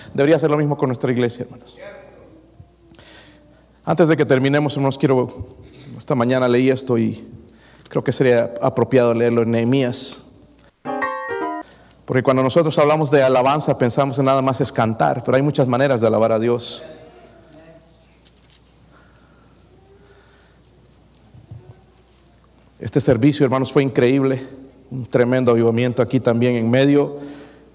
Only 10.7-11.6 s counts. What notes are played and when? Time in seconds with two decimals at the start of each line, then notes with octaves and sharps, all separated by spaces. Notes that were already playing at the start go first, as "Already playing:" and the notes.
10.85 C4 D4 G#4 C#5 G5
11.01 C5 A5 C6 C#6 A#6
11.29 G4 A#4
11.41 D#4 F5 B5